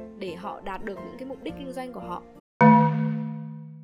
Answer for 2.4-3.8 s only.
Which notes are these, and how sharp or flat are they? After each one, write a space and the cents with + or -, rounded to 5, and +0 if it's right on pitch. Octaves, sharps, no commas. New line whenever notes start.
D#3 +0 A3 +0